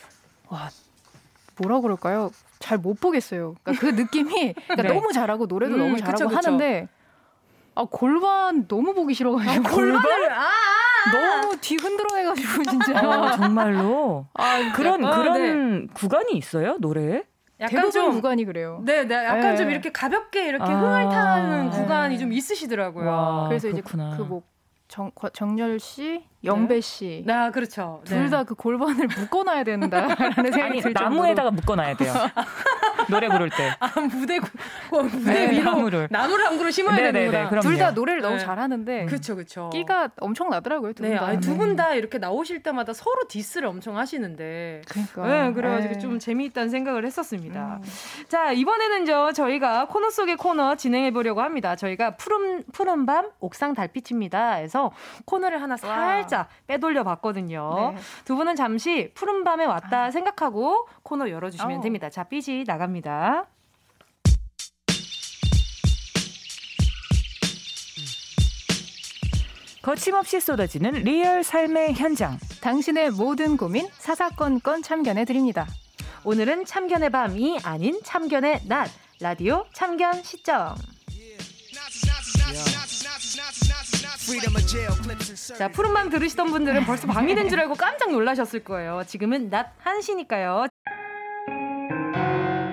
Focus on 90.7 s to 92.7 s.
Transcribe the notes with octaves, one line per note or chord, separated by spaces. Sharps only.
G#4 G#5
C#4 G#5
D#3 E3 C5
F#1 F#3 F4 F#5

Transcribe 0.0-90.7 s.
와 뭐라 그럴까요? 잘 못 보겠어요. 그러니까 그 느낌이 그러니까 네. 너무 잘하고 노래도 음, 너무 잘하고 그쵸, 그쵸. 하는데 아 골반 너무 보기 싫어가지고 아, 골반을 아, 아, 아, 너무 뒤 흔들어 해가지고 진짜 아, 정말로 아, 그런 아, 그런 네. 구간이 있어요 노래에? 약간 좀 구간이 그래요. 네, 네, 약간 네. 좀 이렇게 가볍게 이렇게 아, 흥을 타는 네. 구간이 좀 있으시더라고요. 와, 그래서 그렇구나. 이제 그뭐 정, 정열 씨, 영배 씨. 네, 아, 그렇죠. 둘 다그 네. 골반을 묶어놔야 된다라는 생각이 아니, 나무에다가 묶어놔야 돼요. 노래 부를 때. 아 무대 어, 무대 네, 위로 나무를 나무를 한 그루 심어야 네, 되는구나. 네, 둘다 노래를 너무 네. 잘하는데. 그렇죠, 그렇죠. 끼가 엄청 나더라고요. 두 네, 두분 다 이렇게 나오실 때마다 서로 디스를 엄청 하시는데. 그러니까. 네, 그래가지고 좀 재미있다는 생각을 했었습니다. 음. 자 이번에는 저 저희가 코너 속의 코너 진행해 보려고 합니다. 저희가 푸른 푸른 밤 옥상 달빛입니다. 해서 코너를 하나 살짝 와. 빼돌려 봤거든요. 두 분은 잠시 푸른 밤에 왔다 아. 생각하고 코너 열어주시면 오. 됩니다. 자 삐지 나갑니다. 거침없이 쏟아지는 리얼 삶의 현장. 당신의 모든 고민 사사건건 참견해 드립니다. 오늘은 참견의 밤이 아닌 참견의 낮. 라디오 참견 시점. 자, 푸른밤 들으시던 분들은 벌써 밤이 된 줄 알고 깜짝 놀라셨을 거예요. 지금은 낮 1시니까요.